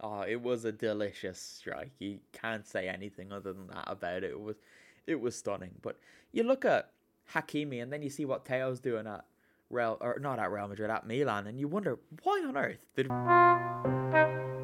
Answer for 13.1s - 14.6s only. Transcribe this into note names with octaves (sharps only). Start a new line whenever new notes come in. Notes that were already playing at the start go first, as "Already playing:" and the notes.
Already playing: B2 B3
F4
C3 C4
D#4